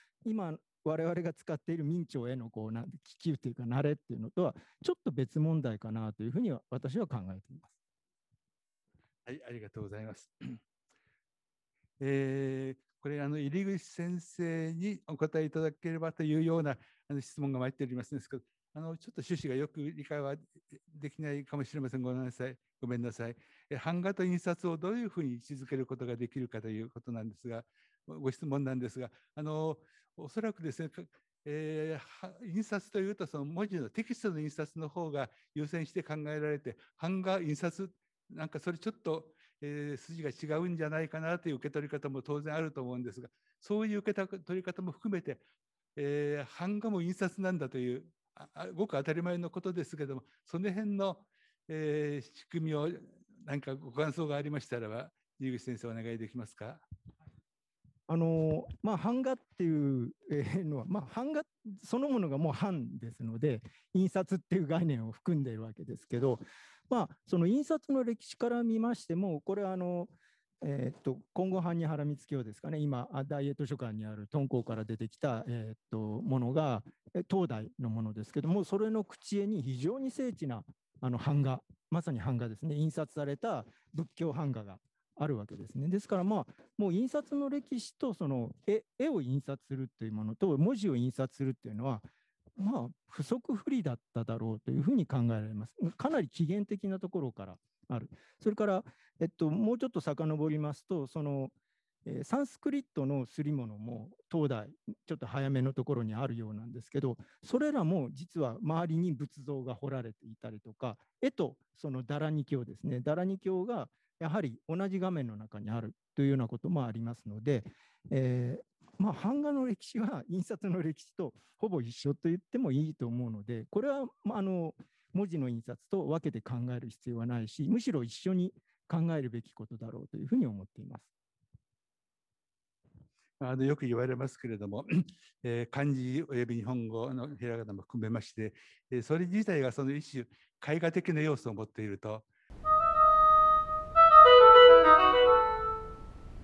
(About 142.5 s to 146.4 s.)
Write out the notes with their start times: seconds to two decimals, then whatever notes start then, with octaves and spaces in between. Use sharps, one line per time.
142.65 D#5
142.79 E5
142.94 D#5
143.95 E5
144.10 D#5
144.25 B4
144.40 A4
144.53 B4
144.68 E4
144.83 D#4
144.98 F#4
145.13 B4
145.26 A4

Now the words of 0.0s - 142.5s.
今我々が使っている明朝へのこうなん気球というか慣れっていうのとはちょっと別問題かなというふうには私は考えています。はい、ありがとうございます。えー、これあの入口先生にお答えいただければというようなあの質問が参っておりますんですけど、あのちょっと趣旨がよく理解はできないかもしれません。ごめんなさい。ごめんなさい。版画と印刷をどういうふうに位置づけることができるかということなんですが、ご質問なんですが、あのおそらくですね、えー、印刷というとその文字のテキストの印刷の方が優先して考えられて版画印刷なんかそれちょっと、えー、筋が違うんじゃないかなという受け取り方も当然あると思うんですがそういう受け取り方も含めて、えー、版画も印刷なんだというごく当たり前のことですけどもその辺の、えー、仕組みを何かご感想がありましたらば井口先生お願いできますか？あのまあ、版画っていうのは、まあ、版画そのものがもう版ですので印刷っていう概念を含んでいるわけですけど、まあ、その印刷の歴史から見ましてもこれはあの、えー、っと今後版に原光京ですかね今大英図書館にある敦煌から出てきた、えー、っとものが東大のものですけどもそれの口絵に非常に精緻なあの版画まさに版画ですね。印刷された仏教版画があるわけですね。ですからまあもう印刷の歴史とその絵絵を印刷するというものと文字を印刷するっていうのはまあ不足不利だっただろうというふうに考えられます。かなり起源的なところからある。それから、えっと、もうちょっと遡りますとその、サンスクリットの刷り物も東大ちょっと早めのところにあるようなんですけどそれらも実は周りに仏像が彫られていたりとか絵とそのダラニ教ですねダラニ教がやはり同じ画面の中にあるというようなこともありますので、えー、まあ、版画の歴史は印刷の歴史とほぼ一緒と言ってもいいと思うのでこれは、まあ、の文字の印刷と分けて考える必要はないしむしろ一緒に考えるべきことだろうというふうに思っています。あのよく言われますけれども、えー、漢字および日本語のひらがなも含めまして、えー、それ自体がその一種絵画的な要素を持っていると、